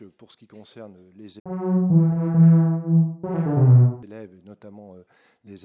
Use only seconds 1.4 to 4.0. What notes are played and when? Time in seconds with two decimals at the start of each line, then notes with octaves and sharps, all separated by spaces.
1.46 F#3
1.90 E3
2.12 E3
2.34 E3
3.23 F#3
3.34 E3
3.46 D3
3.57 C3
3.67 B2